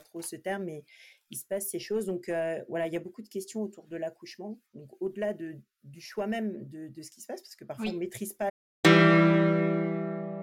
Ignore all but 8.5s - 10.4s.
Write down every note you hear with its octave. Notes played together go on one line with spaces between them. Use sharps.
E3 G3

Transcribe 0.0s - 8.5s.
trop ce terme, mais il se passe ces choses. Donc euh, voilà, il y a beaucoup de questions autour de l'accouchement. Donc au-delà de, du choix même de, ce qui se passe, parce que parfois on ne maîtrise pas